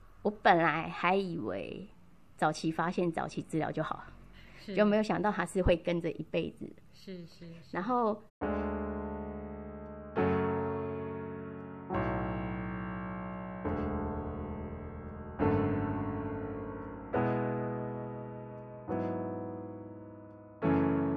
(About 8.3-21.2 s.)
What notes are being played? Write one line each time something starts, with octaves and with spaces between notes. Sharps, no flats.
D2 D3 G#3 D4
F#2 C#3 F#3 A3 C#4
B1 A2 F#3
E1 D2 D3 G#3
G#1 F#2 D3 A3
B2 G#3 B3 E4
G#2 F#3 B3 E4
F#2 C#3 E3 A3 C#4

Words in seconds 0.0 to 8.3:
我本来还以为早期发现、早期治疗就好，是。就没有想到他是会跟着一辈子。是是是。然后